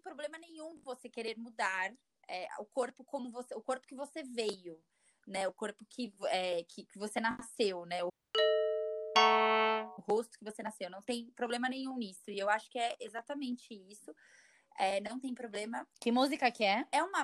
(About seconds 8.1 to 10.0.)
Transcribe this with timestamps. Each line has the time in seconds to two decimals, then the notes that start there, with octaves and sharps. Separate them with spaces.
8.35 A4 D#5
9.16 A3 F#5 A#5 C#6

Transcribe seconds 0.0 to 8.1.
problema nenhum você querer mudar é, o corpo como você, o corpo que você veio né? O corpo que, é, que, que, você nasceu, né? O